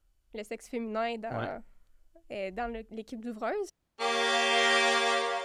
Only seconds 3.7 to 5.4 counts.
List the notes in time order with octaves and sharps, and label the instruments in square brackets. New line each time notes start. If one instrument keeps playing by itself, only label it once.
[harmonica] A#3 G4 [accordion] A#4 C#5 F5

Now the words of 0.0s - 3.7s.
le sexe féminin dans, euh, dans l'équipe d'ouvreuse.